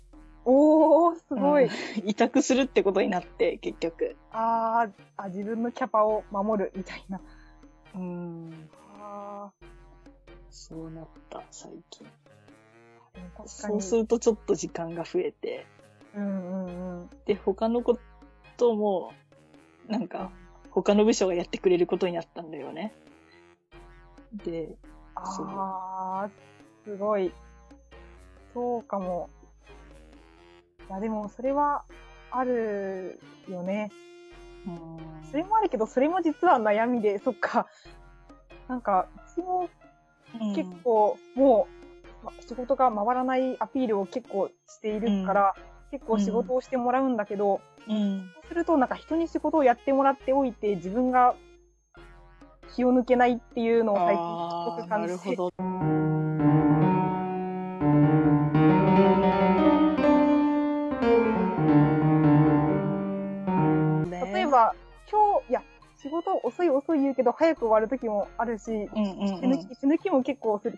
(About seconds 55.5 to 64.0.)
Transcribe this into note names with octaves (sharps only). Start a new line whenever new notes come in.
F#3
D#3
D3
D#3
D3
D#3
F#3
D3
D3
D#3
D3
D#3
F#3
G3
F#3
G3
F#3
G3
F#3
G3
F#3
D#4
D4
D#4
C4
D4
C4
A#3
A3
A3
F#3
D#3
D3
D#3
D#3
D3
D#3
D3
D#3
G3
F#3
D#3